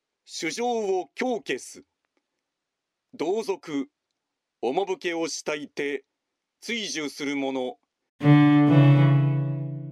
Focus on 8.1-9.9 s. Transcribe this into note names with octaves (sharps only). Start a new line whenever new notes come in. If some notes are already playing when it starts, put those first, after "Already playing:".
D3
C#3 E3